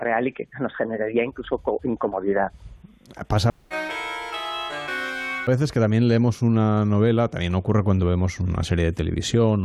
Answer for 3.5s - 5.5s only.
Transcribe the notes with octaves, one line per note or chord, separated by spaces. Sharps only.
F#3 D#4
E4 F4 A4 A#4
F4 G#4 E5
D3
C4 F#4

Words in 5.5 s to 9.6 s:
a veces que también leemos una novela, también ocurre cuando vemos una serie de televisión